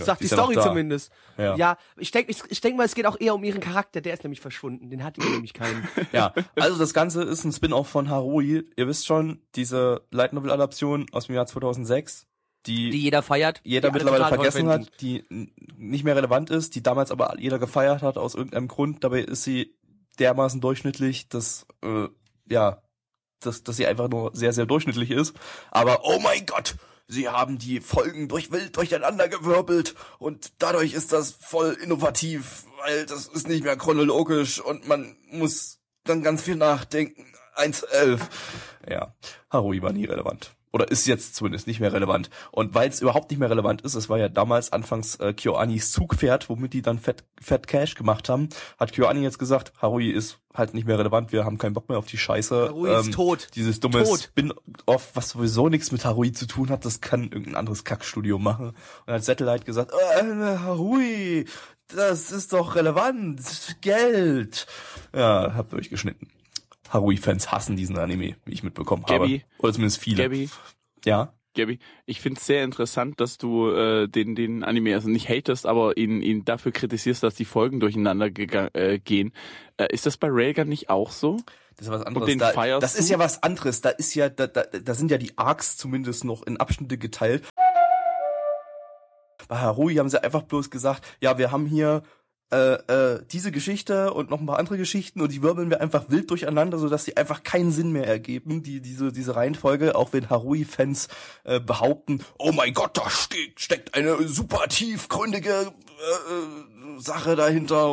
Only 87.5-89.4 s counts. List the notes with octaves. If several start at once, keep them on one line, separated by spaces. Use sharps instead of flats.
F#5
F5
F#5
F5
D5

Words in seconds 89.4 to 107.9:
Bei Harui haben sie einfach bloß gesagt, ja, wir haben hier äh, äh, diese Geschichte und noch ein paar andere Geschichten und die wirbeln wir einfach wild durcheinander, sodass sie einfach keinen Sinn mehr ergeben, die, diese, diese Reihenfolge, auch wenn Harui-Fans äh, behaupten, oh mein Gott, da steht, steckt eine super tiefgründige äh, äh, Sache dahinter